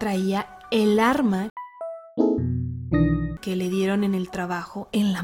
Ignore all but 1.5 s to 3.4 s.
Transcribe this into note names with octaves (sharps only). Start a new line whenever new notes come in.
B5
E5
A#3 C4 D#4 E4 G#4 A4
F2 B2
B1 D#3 E3 D4 D#6 A#6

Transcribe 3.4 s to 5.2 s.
que le dieron en el trabajo en la